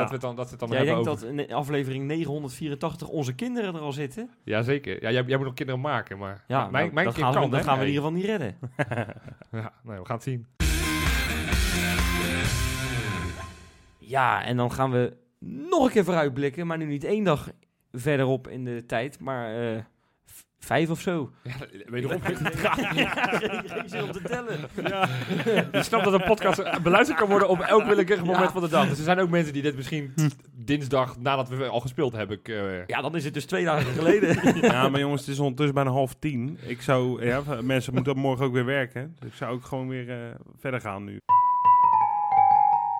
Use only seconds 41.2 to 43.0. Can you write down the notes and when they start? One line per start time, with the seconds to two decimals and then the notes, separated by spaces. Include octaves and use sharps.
41.29 B5
41.65 B5
41.84 A#5
41.93 A5
42.01 G#5
42.32 G5
42.37 G#5
42.51 G#5
42.55 A5
42.73 A#5